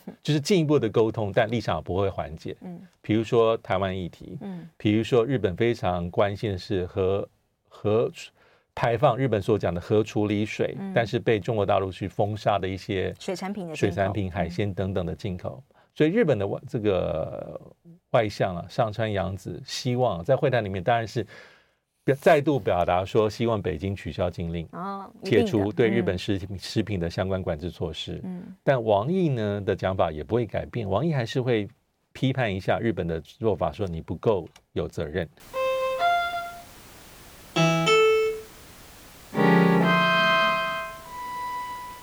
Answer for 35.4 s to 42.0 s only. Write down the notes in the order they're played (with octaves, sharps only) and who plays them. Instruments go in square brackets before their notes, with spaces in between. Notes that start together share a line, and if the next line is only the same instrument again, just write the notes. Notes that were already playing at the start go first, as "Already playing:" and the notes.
[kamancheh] C5
F5
[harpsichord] E3
A4
[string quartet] D3 F3 G#3 C#4 G4 A#4
E5 C6 D#6 G6
B5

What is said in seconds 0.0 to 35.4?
就是进一步的沟通，但立场不会缓解。嗯，比如说台湾议题，嗯，比如说日本非常关心的是核核排放，日本所讲的核处理水，但是被中国大陆去封杀的一些水产品的水产品、海鲜等等的进口。所以日本的外这个外相啊，上川洋子希望在会谈里面，当然是再度表达说，希望北京取消禁令，解除对日本食品食品的相关管制措施。嗯，但王毅呢的讲法也不会改变，王毅还是会批判一下日本的做法，说你不够有责任。